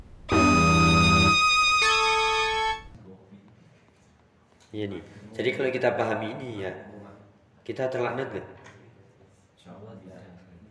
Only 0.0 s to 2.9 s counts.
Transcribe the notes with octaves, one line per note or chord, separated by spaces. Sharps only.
E2 G2 D#6
A4 C#6 G#6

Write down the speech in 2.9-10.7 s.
Iya nih. Jadi kalau kita pahami ini ya, kita terlaknat gak?